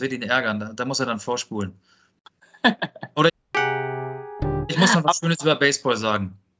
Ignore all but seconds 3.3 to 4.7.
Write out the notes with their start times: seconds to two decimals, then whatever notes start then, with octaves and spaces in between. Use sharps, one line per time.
3.55 C3 G4 G#4 F#5 A#5
4.42 D#1 D3 G4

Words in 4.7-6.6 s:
ich muss noch was Schönes über Baseball sagen.